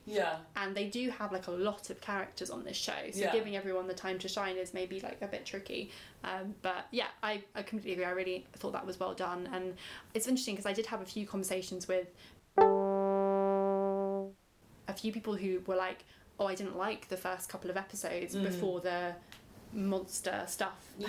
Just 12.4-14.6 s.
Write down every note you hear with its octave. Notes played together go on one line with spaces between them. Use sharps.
G3 G4 A4